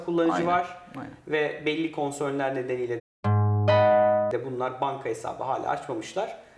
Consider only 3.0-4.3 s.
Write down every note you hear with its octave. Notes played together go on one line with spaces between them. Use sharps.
G#2
D#5 F#5 A5 B5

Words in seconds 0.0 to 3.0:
kullanıcı Aynen, var. aynen. Ve belli konsörler nedeniyle